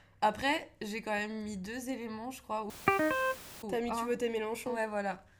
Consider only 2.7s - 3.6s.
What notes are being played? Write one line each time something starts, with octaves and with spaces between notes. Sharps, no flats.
G4
D#4
C5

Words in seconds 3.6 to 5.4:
T'as mis tu voter Mélenchon Ouais, voilà.